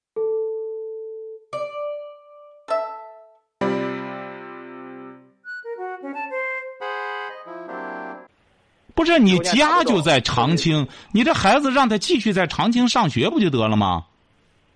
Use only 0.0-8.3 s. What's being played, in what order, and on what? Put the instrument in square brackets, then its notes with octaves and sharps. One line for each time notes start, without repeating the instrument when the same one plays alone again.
[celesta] A4
[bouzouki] D5
[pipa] A4 E5
[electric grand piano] C3 G3 C4 F4 D5 B5
[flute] F#6
A#4
F#4
C#4
A5
C5
[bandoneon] G#4 C5 F#5 B5
D#5
F3 E4
F#3 A#3 C4 D4 E4 G4